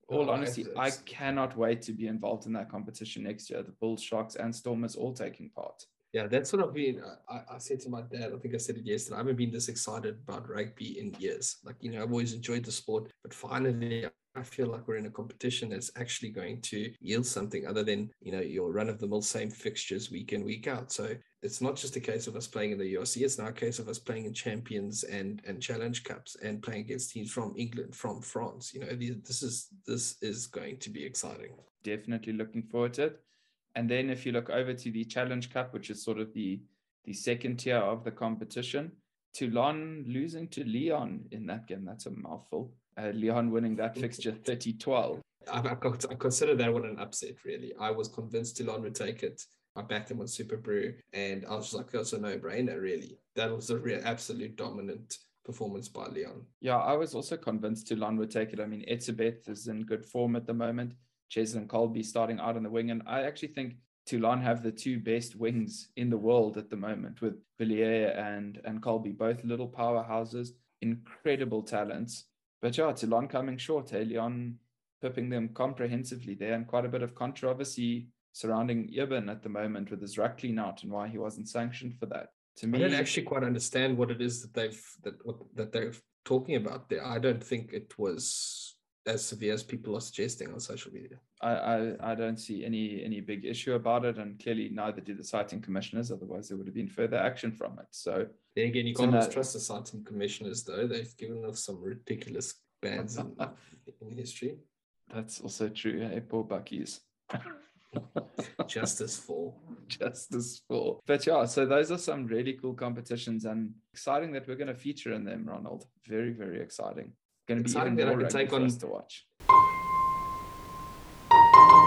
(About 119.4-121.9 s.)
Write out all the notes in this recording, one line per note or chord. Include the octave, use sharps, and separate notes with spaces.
C6
A#5
C6
C6